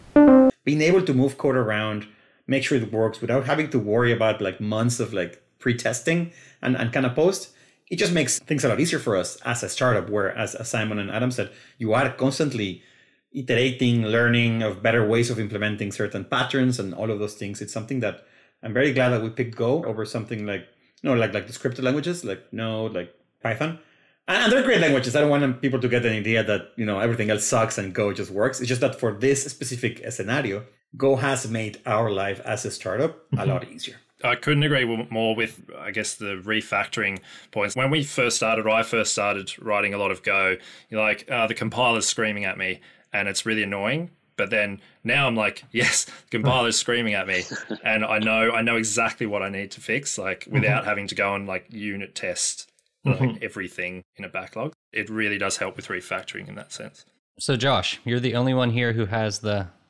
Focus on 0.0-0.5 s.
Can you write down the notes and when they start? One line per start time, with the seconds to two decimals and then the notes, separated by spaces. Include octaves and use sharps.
0.16 D4
0.28 C4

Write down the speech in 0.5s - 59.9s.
Being able to move code around, make sure it works without having to worry about like months of like pre-testing and, and kind of post it just makes things a lot easier for us as a startup where as, simon and adam said you are constantly iterating learning of better ways of implementing certain patterns and all of those things. It's something that i'm very glad that we picked go over something like you know like like the scripted languages like node like python. And they're great languages. I don't want people to get an idea that you know everything else sucks and go just works. It's just that for this specific scenario go has made our life as a startup a lot easier I couldn't agree more with, I guess, the refactoring points. When we first started, or I first started writing a lot of Go, you're like, uh, the compiler's screaming at me, and it's really annoying. But then now I'm like, yes, the compiler's screaming at me, and I know I know exactly what I need to fix, like mm-hmm. without mm-hmm. having to go and like unit test like mm-hmm. everything in a backlog. It really does help with refactoring in that sense. So, Josh, you're the only one here who has the